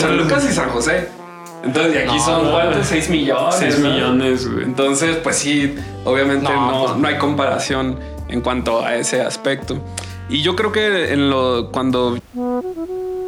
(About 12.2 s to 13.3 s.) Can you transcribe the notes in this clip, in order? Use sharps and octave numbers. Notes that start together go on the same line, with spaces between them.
B3
F#4
E4
F#4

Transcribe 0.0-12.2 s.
San Lucas y San José. Entonces, de aquí No, son no, güey. 6 millones. 6 ¿no? millones, güey. Entonces, pues sí, obviamente No, no, pues- no hay comparación en cuanto a ese aspecto. Y yo creo que en lo, cuando